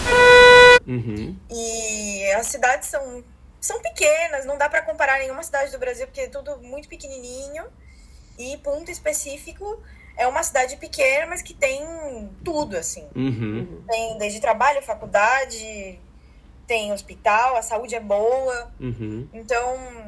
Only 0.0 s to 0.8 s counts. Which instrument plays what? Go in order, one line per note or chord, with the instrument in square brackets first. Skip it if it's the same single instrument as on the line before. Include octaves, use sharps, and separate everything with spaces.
[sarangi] B4